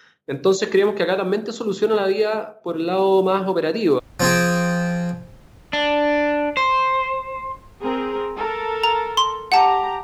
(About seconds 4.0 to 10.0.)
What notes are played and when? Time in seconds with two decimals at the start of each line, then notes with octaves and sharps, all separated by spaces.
4.20 F3 C4 G#4
5.73 D4
6.57 C5
7.82 C4 G#4 A#4
8.36 A4 A#4
8.84 A#5
9.17 C6
9.52 G4 F#5 A5 A#5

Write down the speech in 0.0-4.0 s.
Entonces creemos que acá también te soluciona la vida por el lado más operativo.